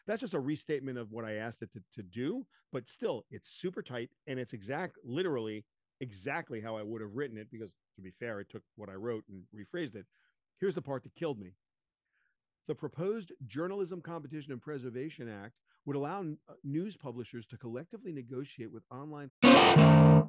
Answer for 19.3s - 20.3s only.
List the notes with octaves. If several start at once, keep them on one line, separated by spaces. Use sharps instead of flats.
B3 C#4 F4 C5
F4 A4 B4 D#5 F#5 G5
D#3 A3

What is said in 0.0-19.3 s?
that's just a restatement of what I asked it to, to do, but still, it's super tight and it's exact, literally exactly how I would have written it because, to be fair, it took what I wrote and rephrased it. Here's the part that killed me. The proposed Journalism Competition and Preservation Act would allow uh, news publishers to collectively negotiate with online